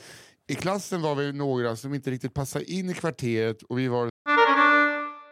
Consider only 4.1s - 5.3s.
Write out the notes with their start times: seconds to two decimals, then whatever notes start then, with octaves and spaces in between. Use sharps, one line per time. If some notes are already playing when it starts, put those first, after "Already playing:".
4.28 D4
4.37 A#4
4.46 C#4
4.56 D4